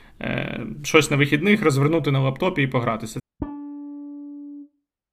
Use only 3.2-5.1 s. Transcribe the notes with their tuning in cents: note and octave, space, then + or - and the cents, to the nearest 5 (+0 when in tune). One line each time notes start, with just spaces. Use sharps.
D4 -30